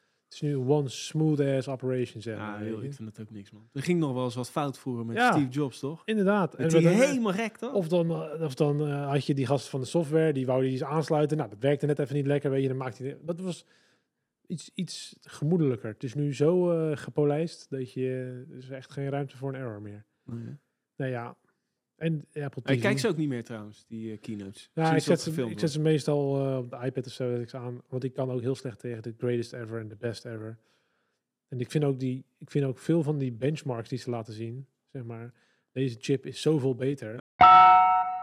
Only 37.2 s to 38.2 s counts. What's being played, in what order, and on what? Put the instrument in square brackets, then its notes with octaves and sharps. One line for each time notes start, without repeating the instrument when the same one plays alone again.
[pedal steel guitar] F#5 A#5 E6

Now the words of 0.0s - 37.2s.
Het is nu one smooth ass operation, zeg Ja, maar. joh, weet je. ik vind dat ook niks, man. Er ging nog wel eens wat fout vroeger met Ja. Steve Jobs, toch? Inderdaad. En die helemaal gek, toch? Of dan, of dan had je die gast van de software, die wou die iets aansluiten. Nou, dat werkte net even niet lekker, weet je. Dan maakte hij... Dat was iets, iets gemoedelijker. Het is nu zo eh, gepolijst dat je... Er is echt geen ruimte voor een error meer. Oh. Nou ja. En Apple Maar ik TV. kijk ze ook niet meer trouwens, die eh, keynotes. Ja, ik zet, ze, ik zet ze meestal eh, op de iPad of zo zet ik ze aan. Want ik kan ook heel slecht tegen de greatest ever en de best ever. En ik vind ook, die, ik vind ook veel van die benchmarks die ze laten zien. Zeg maar, deze chip is zoveel beter.